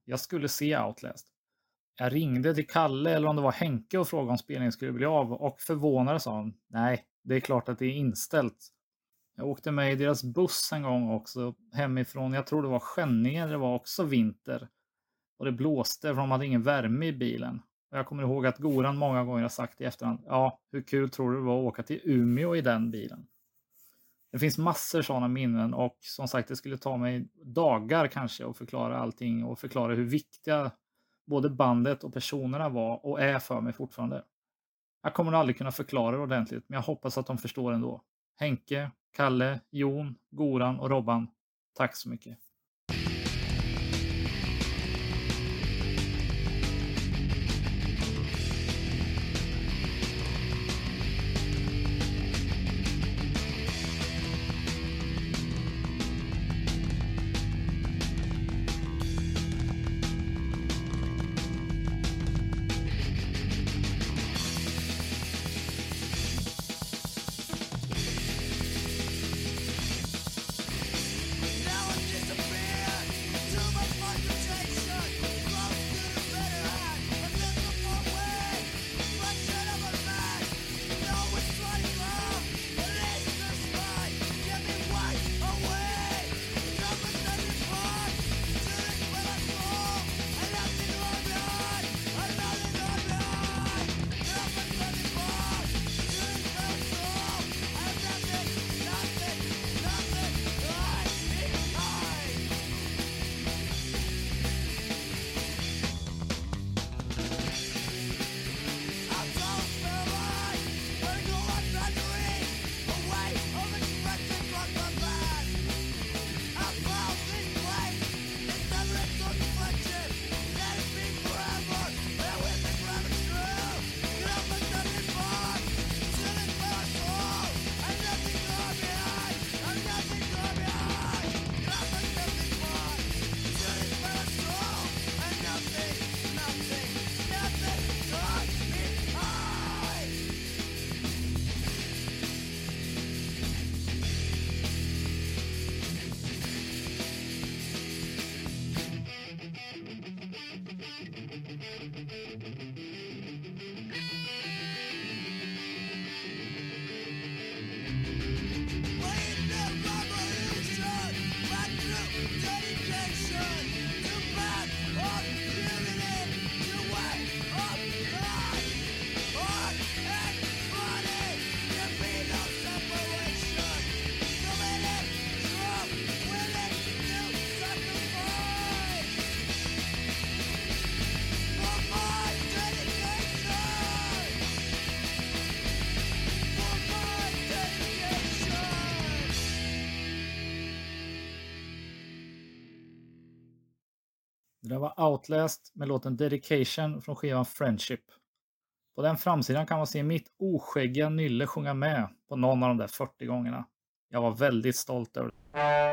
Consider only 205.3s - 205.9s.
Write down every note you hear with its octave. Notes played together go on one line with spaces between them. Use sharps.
D3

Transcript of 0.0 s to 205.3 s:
jag skulle se Outlast. Jag ringde till Kalle eller om det var Henke och frågade om spelningen skulle bli av och förvånade sa han nej, det är klart att det är inställt. Jag åkte med i deras buss en gång också hemifrån. Jag tror det var Skänninge, det var också vinter. Och det blåste för de hade ingen värme i bilen. Och jag kommer ihåg att Goran många gånger har sagt i efterhand, ja, hur kul tror du det var att åka till Umeå i den bilen? Det finns massor sådana minnen och som sagt, det skulle ta mig dagar kanske att förklara allting och förklara hur viktiga både bandet och personerna var och är för mig fortfarande. Jag kommer nog aldrig kunna förklara det ordentligt, men jag hoppas att de förstår ändå. Henke, Kalle, Jon, Goran och Robban, tack så mycket. Det var Outlast med låten Dedication från skivan Friendship. På den framsidan kan man se mitt oskäggiga nylle sjunga med på någon av de där 40 gångerna. Jag var väldigt stolt över